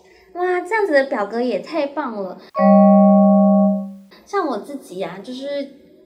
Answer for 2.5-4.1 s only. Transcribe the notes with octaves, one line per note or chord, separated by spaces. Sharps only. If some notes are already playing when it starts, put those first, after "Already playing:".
G3 C#5 D#5 C#6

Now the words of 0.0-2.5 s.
哇，这样子的表格也太棒了！